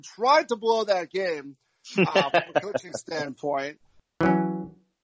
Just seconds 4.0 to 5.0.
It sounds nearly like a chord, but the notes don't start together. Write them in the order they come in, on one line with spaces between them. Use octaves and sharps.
E3 F#3 C#4